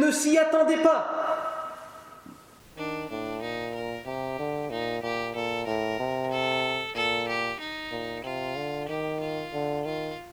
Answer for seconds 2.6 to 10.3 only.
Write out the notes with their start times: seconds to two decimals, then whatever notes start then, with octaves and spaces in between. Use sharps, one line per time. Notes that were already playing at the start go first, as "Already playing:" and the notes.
2.78 D#3 D4
3.10 A2 D4
3.42 A#2 D#4
3.74 A#4
4.06 C3 G4
4.39 D3
4.70 A#2 D#4
5.03 A#2 G4
5.35 A#2 A4
5.67 A2 A#4
6.00 C3
6.31 A4
6.95 A#2 A4
7.28 G4
7.60 D#4
7.91 A#2
8.24 C3 F4
8.56 D3
8.88 D#3 G4
9.20 F4
9.53 D3
9.85 D#3 F4